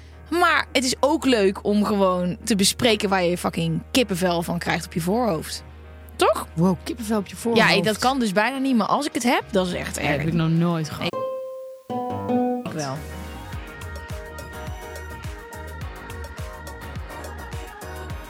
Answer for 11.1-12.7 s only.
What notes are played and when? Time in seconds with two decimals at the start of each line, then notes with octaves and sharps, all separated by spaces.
11.13 C5
11.90 B3
12.10 G2
12.29 B3